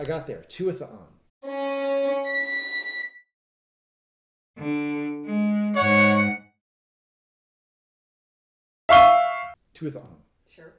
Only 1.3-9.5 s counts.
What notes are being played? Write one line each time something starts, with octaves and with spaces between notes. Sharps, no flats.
C#4
B6
D3
G#3
G#2 C#5 F#5
E5 F5 C#6 G7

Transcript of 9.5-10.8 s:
Tuatha'an. Sure.